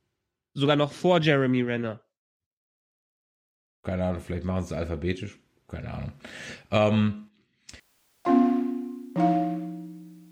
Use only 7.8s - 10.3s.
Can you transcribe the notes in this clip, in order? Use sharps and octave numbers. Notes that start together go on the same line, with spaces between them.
B3 C#4 F4 F5
F3 D#4 E4 F5